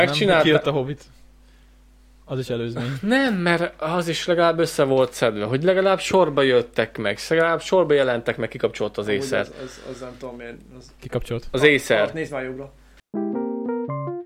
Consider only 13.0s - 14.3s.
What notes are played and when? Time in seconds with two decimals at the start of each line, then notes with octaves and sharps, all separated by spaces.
13.14 G#3 E4 G4
13.33 A#3 C4 G4 A#4
13.66 B3 A#4
13.88 C#3 D5 C6
14.07 F4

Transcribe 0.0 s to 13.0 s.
Megcsinálta- Kijött a Hobbit. Az is előzmény. Nem, mert az is legalább össze volt szedve, hogy legalább sorba jöttek meg, legalább sorba jelentek meg, kikapcsolt az Amúgy észer. Az, az, az, nem tudom miért. Az... Kikapcsolt. Az észer. Ah, nézd már jobbra.